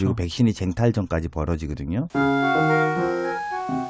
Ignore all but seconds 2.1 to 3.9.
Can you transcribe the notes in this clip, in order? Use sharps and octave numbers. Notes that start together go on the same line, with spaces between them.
C#3 F5
F#4
D#3
A#4
F3 C4
G#5
F#4
C3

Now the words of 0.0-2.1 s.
리고 백신이 쟁탈전까지 벌어지거든요.